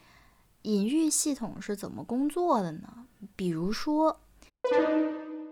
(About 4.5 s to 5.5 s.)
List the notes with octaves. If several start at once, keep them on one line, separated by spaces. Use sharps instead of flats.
B4
D4
D#4